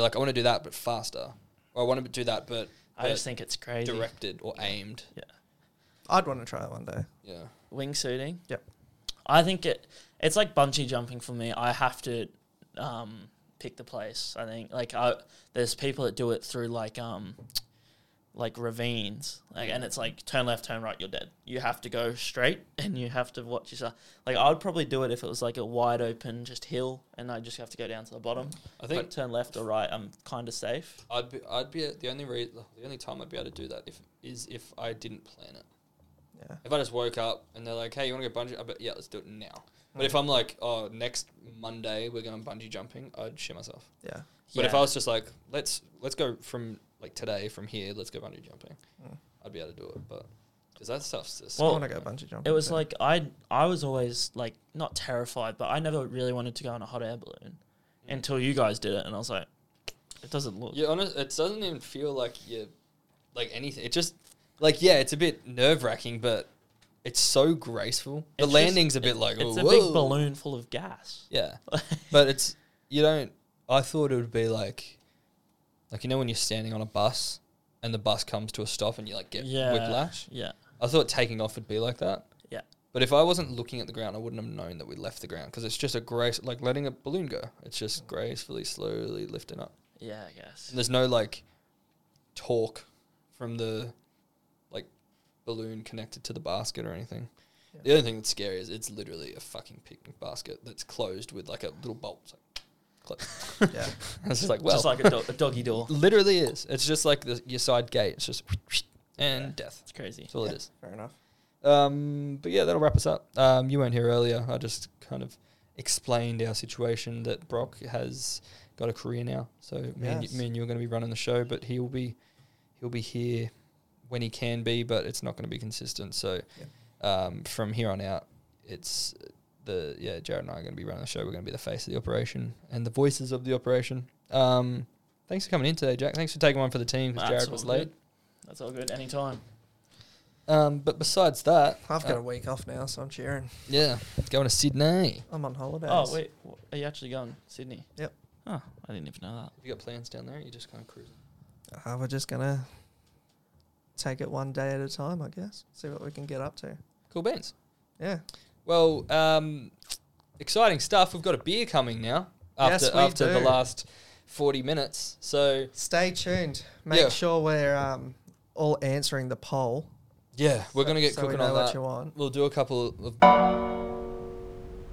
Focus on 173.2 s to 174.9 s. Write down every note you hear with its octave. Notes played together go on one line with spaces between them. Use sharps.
F#3 A#3 D5 F#5 B5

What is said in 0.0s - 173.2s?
like I want to do that but faster, or I want to do that but I just think it's crazy. directed or aimed. Yeah, I'd want to try it one day. Yeah. Wingsuiting. Yep. I think it it's like bungee jumping for me. I have to um, pick the place. I think like I there's people that do it through like um like ravines, like and it's like turn left, turn right, you're dead. You have to go straight, and you have to watch yourself. Like I would probably do it if it was like a wide open just hill, and I just have to go down to the bottom. I think But turn left or right, I'm kind of safe. I'd be I'd be the only re- the only time I'd be able to do that if is if I didn't plan it. Yeah. If I just woke up and they're like, "Hey, you want to go bungee?" I bet yeah, let's do it now. But Mm. if I'm like, "Oh, next Monday we're going bungee jumping," I'd shit myself. Yeah. But if I was just like, "Let's let's go from like today from here, let's go bungee jumping. Mm. I'd be able to do it, but because that stuff's just I Well, want to go bungee jumping. It was too. like I I was always like not terrified, but I never really wanted to go on a hot air balloon until you guys did it, and I was like, it doesn't look. Yeah, honest, it doesn't even feel like you like anything. It just like yeah, it's a bit nerve wracking, but it's so graceful. The It's just- landing's a bit it- like it's a big whoa. balloon full of gas. Yeah, but it's you don't. I thought it would be like, like you know when you're standing on a bus and the bus comes to a stop and you like get yeah, whiplash. Yeah, I thought taking off would be like that. Yeah. But if I wasn't looking at the ground, I wouldn't have known that we left the ground because it's just a grace, like letting a balloon go. It's just gracefully, slowly lifting up. yeah, I guess. And there's no like talk from the balloon connected to the basket or anything. Yeah. The only thing that's scary is it's literally a fucking picnic basket that's closed with like a little bolt. It's like, closed. yeah. it's just like well, Just like a, do- a doggy door. literally is. It's just like the, your side gate. It's just and Yeah. death. It's crazy. That's all Yeah, it is. Fair enough. Um, but yeah, that'll wrap us up. Um, you weren't here earlier. I just kind of explained our situation that Brock has got a career now. So me, and, Yes. you, me and you are going to be running the show, but he'll be he'll be here when he can be, but it's not going to be consistent. So um, from here on out, it's the yeah Jared and I are going to be running the show. We're going to be the face of the operation and the voices of the operation. Um, thanks for coming in today, Jack. Thanks for taking one for the team because Jared was all late. good. That's all good. Anytime. Um, but besides that, I've got uh, a week off now, so I'm cheering. yeah, going to Sydney. I'm on holidays. Oh wait, wh- are you actually going Sydney? Yep. Oh, I didn't even know that. Have you got plans down there? Or you just kind of cruising. Uh, we're just gonna take it one day at a time, I guess. See what we can get up to. Cool beans. Yeah. Well, um, exciting stuff. We've got a beer coming now after Yes, after the last forty minutes. So Stay tuned. Make Yeah. sure we're um, all answering the poll. yeah, we're so- gonna get so cooking on that. We'll do a couple of